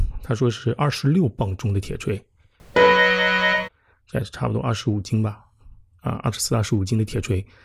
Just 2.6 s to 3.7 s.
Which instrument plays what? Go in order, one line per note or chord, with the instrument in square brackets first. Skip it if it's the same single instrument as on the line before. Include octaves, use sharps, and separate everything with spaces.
[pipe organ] F#3 D#5 [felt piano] B4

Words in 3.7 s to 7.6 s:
这是差不多二十五斤吧，啊，二十四、二十五斤的铁锤